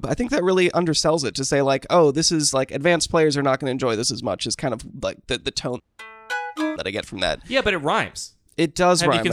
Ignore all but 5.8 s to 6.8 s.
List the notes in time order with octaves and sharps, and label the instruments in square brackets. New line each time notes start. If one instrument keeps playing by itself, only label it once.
[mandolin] A3
B4 G#5 F#6
[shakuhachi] D#4 [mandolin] E4 D6 D#6